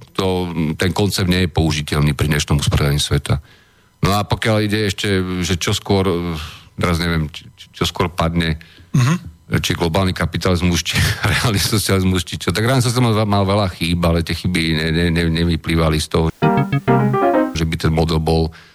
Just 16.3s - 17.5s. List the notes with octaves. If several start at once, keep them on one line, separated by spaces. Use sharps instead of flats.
D#3 G3 A#3
C#3
C#3
C3 G3 A#3
G#3
G4
C#4 F4
C4 D#4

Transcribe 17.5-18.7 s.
že by ten model bol